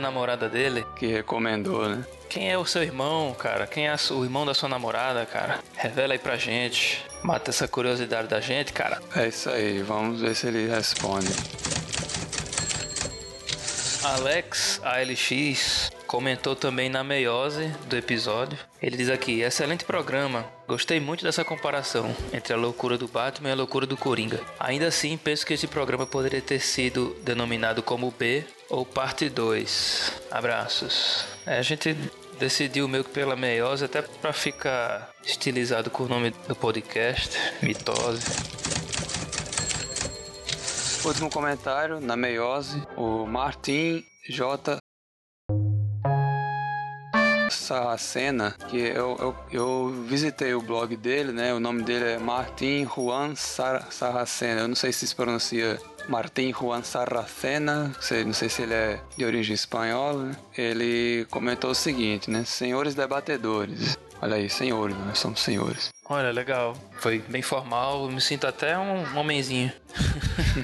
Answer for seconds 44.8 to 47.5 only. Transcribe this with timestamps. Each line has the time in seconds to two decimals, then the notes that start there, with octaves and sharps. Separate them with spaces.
45.49 G#2
46.05 C#3 G#5
47.14 A3 D5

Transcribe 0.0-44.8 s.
namorada dele. que recomendou, né? Quem é o seu irmão, cara? Quem é o irmão da sua namorada, cara? Revela aí pra gente. Mata essa curiosidade da gente, cara. É isso aí, vamos ver se ele responde. Alex ALX comentou também na meiose do episódio. Ele diz aqui: excelente programa. Gostei muito dessa comparação entre a loucura do Batman e a loucura do Coringa. Ainda assim, penso que esse programa poderia ter sido denominado como B ou Parte 2. Abraços. É, a gente decidiu meio que pela meiose, até pra ficar estilizado com o nome do podcast, Mitose. Último comentário, na meiose, o Martin J.